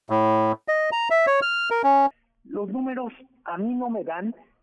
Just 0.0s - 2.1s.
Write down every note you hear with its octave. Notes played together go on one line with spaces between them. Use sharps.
A2
D#5
A#5
E5
C#5
F6
A#4
C#4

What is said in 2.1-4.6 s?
Los números a mí no me dan